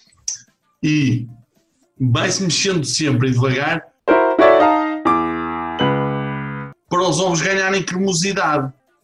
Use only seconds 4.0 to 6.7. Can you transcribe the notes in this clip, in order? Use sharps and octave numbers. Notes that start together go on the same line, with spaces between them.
E4 F#4 A#4 C5
E4 F#4 A4 C#5 D5 E5
D#4 D#5 F5 A5 A#5
E2 D6
C#2 B4 F#7